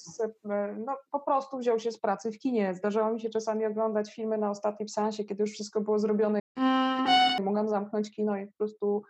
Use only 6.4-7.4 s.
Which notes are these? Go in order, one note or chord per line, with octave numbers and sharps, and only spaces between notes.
C4
F#5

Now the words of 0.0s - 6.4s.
z, e, no po prostu wziął się z pracy w kinie. Zdarzało mi się czasami oglądać filmy na ostatnim seansie, kiedy już wszystko było zrobione